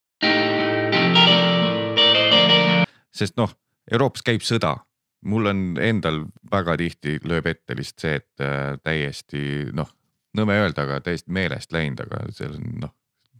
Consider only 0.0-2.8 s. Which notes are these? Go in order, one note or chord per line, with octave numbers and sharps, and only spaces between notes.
A2 A3 D#4 G4
A2 A3
C3 F3 A3 D#4 G4
G4 A#4
C3 F3 A3 A#4 D5
A2 A3
A2 A3 A#4 D5
C5 D#5
D3 F3 A3 A#4 D5
A#4 D5
D3 F3 A3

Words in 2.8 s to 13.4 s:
sest noh, Euroopas käib sõda, mul on endal väga tihti lööb ette lihtsalt see, et äh, täiesti noh, nõme öelda, aga täiesti meelest läinud, aga seal on noh,